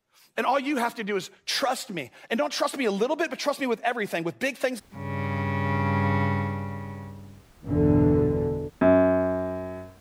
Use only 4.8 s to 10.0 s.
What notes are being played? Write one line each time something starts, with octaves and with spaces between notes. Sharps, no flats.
G2 C#3
G1 E2 B2 D3 E3
F#2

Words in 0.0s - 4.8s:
And all you have to do is trust me. And don't trust me a little bit, but trust me with everything, with big things